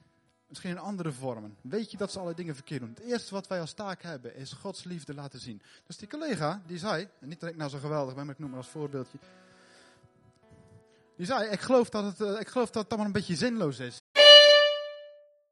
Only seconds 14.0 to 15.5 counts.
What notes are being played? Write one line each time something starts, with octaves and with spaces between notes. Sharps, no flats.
D5